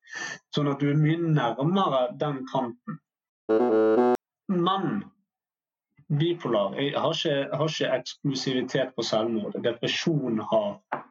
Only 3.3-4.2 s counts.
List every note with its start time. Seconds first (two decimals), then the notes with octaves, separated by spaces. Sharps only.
3.49 A2
3.59 B2
3.70 A2
3.96 B2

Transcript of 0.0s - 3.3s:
Sånn at du er mye nærmere den kanten.